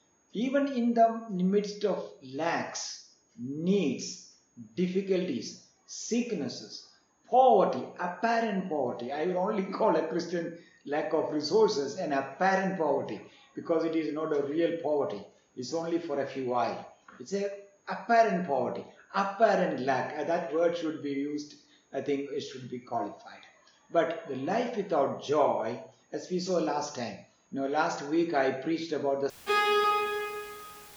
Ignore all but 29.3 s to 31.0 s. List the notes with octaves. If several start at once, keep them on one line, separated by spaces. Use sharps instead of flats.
G#4